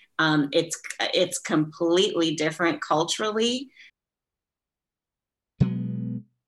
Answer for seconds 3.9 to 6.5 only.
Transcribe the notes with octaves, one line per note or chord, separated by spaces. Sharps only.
B2 F#3 G#3 B3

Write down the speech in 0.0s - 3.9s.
Um, it's it's completely different culturally,